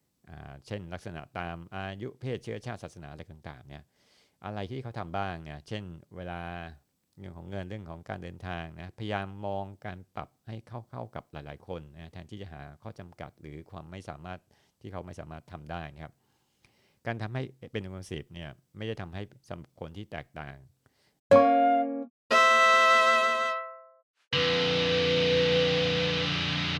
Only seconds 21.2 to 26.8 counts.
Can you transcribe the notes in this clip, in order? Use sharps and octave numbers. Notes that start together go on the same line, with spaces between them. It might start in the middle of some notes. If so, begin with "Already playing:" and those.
A#3 C#4 C#5 F5 C#6
C5 E5
F2 D3 B4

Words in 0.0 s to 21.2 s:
เช่นลักษณะตามอายุเพศเชื้อชาติศาสนาอะไรต่างๆเนี่ยอะไรที่เขาทำบ้างเนี่ยเช่นเวลาเรื่องของเงินเรื่องของการเดินทางนะพยายามมองการปรับให้เข้าเข้ากับหลาย ๆ คนนะแทนที่จะหาข้อจำกัดหรือความไม่สามารถที่เขาไม่สามารถทำได้นะครับการทำให้เป็นอินคลูซีฟเนี่ยไม่ได้ทำให้สคนที่แตกต่าง